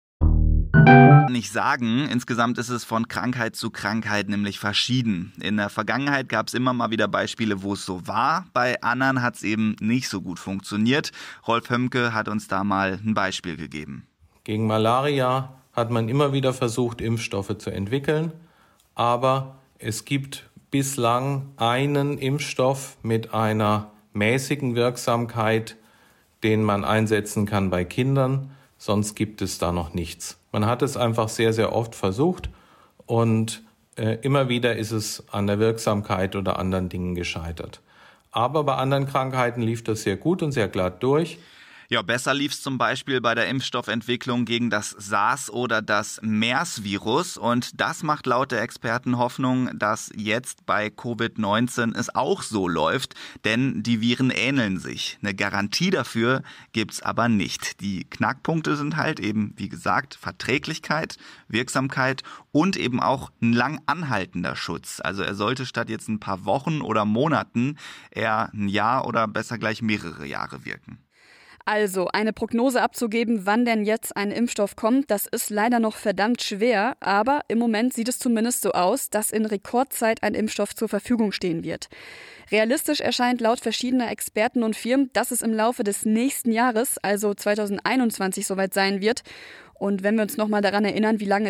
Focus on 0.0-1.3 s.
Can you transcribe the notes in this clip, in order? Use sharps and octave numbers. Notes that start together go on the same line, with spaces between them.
D#1
C3 D#3 A3 F#6
C#3 B3 G4 F5 G5
D3 E6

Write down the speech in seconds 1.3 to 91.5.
nicht sagen. Insgesamt ist es von Krankheit zu Krankheit nämlich verschieden. In der Vergangenheit gab es immer mal wieder Beispiele, wo es so war. Bei anderen hat es eben nicht so gut funktioniert. Rolf Hömke hat uns da mal ein Beispiel gegeben. Gegen Malaria hat man immer wieder versucht, Impfstoffe zu entwickeln, aber es gibt bislang einen Impfstoff mit einer mäßigen Wirksamkeit, den man einsetzen kann bei Kindern sonst gibt es da noch nichts. Man hat es einfach sehr, sehr oft versucht und äh, immer wieder ist es an der Wirksamkeit oder anderen Dingen gescheitert. Aber bei anderen Krankheiten lief das sehr gut und sehr glatt durch. Ja, besser lief es zum Beispiel bei der Impfstoffentwicklung gegen das SARS oder das MERS-Virus. Und das macht laut der Experten Hoffnung, dass jetzt bei Covid-19 es auch so läuft, denn die Viren ähneln sich. Eine Garantie dafür gibt's aber nicht. Die Knackpunkte sind halt eben, wie gesagt, Verträglichkeit, Wirksamkeit und eben auch ein lang anhaltender Schutz. Also er sollte statt jetzt ein paar Wochen oder Monaten eher ein Jahr oder besser gleich mehrere Jahre wirken. Also, eine Prognose abzugeben, wann denn jetzt ein Impfstoff kommt, das ist leider noch verdammt schwer, aber im Moment sieht es zumindest so aus, dass in Rekordzeit ein Impfstoff zur Verfügung stehen wird. Realistisch erscheint laut verschiedener Experten und Firmen, dass es im Laufe des nächsten Jahres, also 2021, soweit sein wird. Und wenn wir uns nochmal daran erinnern, wie lange